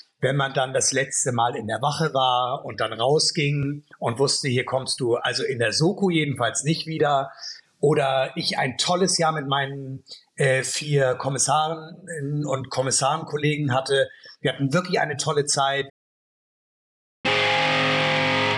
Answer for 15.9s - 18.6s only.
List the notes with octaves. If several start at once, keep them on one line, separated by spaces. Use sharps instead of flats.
C4 G#4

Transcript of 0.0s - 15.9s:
wenn man dann das letzte Mal in der Wache war und dann rausging und wusste, hier kommst du also in der Soko jedenfalls nicht wieder. Oder ich ein tolles Jahr mit meinen äh, vier Kommissaren und Kommissarenkollegen hatte. Wir hatten wirklich eine tolle Zeit.